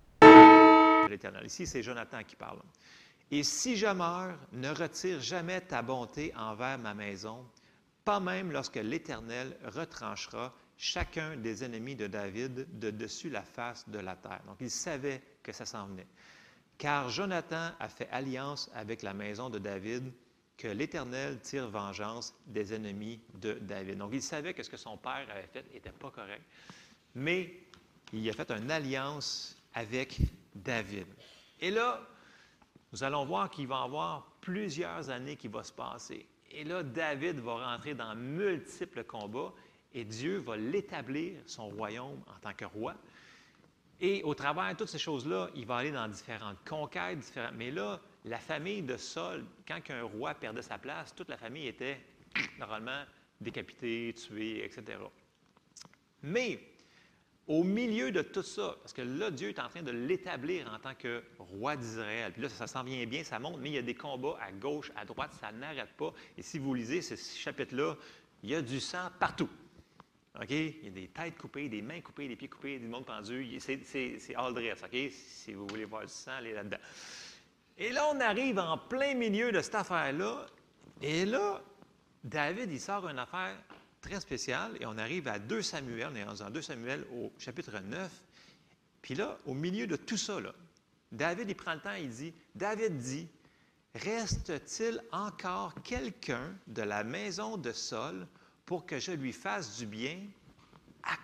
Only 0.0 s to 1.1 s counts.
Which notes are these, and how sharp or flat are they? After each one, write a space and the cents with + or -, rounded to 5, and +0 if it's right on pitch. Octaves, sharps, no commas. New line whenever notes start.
D#4 +45 A4 +5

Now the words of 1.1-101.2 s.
l'Éternel. Ici, c'est Jonathan qui parle. Et si je meurs, ne retire jamais ta bonté envers ma maison, pas même lorsque l'Éternel retranchera chacun des ennemis de David de dessus la face de la terre. Donc, il savait que ça s'en venait car Jonathan a fait alliance avec la maison de David que l'Éternel tire vengeance des ennemis de David. Donc, il savait que ce que son père avait fait n'était pas correct, mais il a fait une alliance avec David. Et là, nous allons voir qu'il va y avoir plusieurs années qui vont se passer. Et là, David va rentrer dans multiples combats et Dieu va l'établir, son royaume, en tant que roi. Et au travers de toutes ces choses-là, il va aller dans différentes conquêtes, mais là, la famille de Saul, quand un roi perdait sa place, toute la famille était normalement décapitée, tuée, etc. Mais au milieu de tout ça, parce que là, Dieu est en train de l'établir en tant que roi d'Israël. Puis là, ça s'en vient bien, ça monte, mais il y a des combats à gauche, à droite, ça n'arrête pas. Et si vous lisez ce chapitre-là, il y a du sang partout. OK? Il y a des têtes coupées, des mains coupées, des pieds coupés, du monde pendu. C'est all dress, OK? Si vous voulez voir du sang, allez là-dedans. Et là, on arrive en plein milieu de cette affaire-là. Et là, David, il sort une affaire très spéciale et on arrive à 2 Samuel, on est en 2 Samuel au chapitre 9. Puis là, au milieu de tout ça, là, David, il prend le temps, il dit, David dit, reste-t-il encore quelqu'un de la maison de Saul pour que je lui fasse du bien à